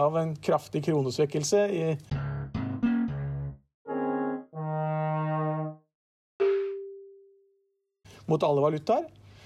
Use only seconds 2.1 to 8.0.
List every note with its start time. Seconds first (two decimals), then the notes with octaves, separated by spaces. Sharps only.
2.11 C#2 G#2
2.54 G#2 C3
2.83 A#3 C#4
3.08 C#2
3.87 A#1 D#3 C4 C#4 G#4 A#4
4.55 D#3
6.40 G4 A4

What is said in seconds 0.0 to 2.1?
av en kraftig kronesvekkelse i,